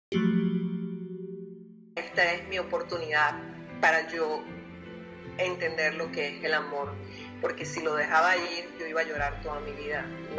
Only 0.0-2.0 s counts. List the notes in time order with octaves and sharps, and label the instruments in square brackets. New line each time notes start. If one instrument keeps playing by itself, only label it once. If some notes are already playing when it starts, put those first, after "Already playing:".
[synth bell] F3 F#3 A3 F#4 G4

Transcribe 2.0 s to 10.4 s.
esta es mi oportunidad para yo entender lo que es el amor, porque si lo dejaba ir, yo iba a llorar toda mi vida.